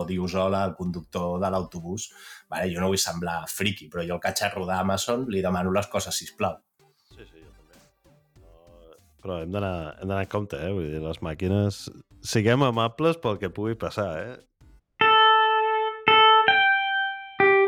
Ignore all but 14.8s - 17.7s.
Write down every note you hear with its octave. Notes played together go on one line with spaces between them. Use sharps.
A4
A4
G5
G4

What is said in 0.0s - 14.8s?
dius hola al conductor de l'autobús. Vale, jo no vull semblar friki, però jo el que xerro d'Amazon li demano les coses, si plau. Sí, sí, jo també. No... Però hem d'anar en compte, eh? Vull dir, les màquines... Siguem amables pel que pugui passar, eh?